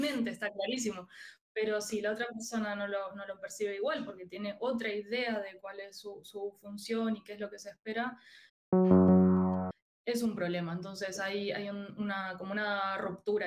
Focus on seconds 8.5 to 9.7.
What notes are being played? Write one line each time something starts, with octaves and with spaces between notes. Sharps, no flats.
F#3
F#2
F#3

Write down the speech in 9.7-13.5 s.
es un problema. Entonces hay, hay una, como una ruptura,